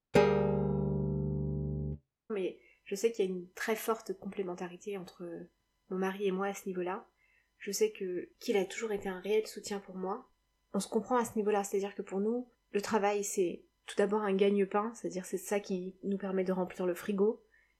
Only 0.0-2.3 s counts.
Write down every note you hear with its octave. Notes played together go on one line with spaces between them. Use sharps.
D2 G3 A#3 G#4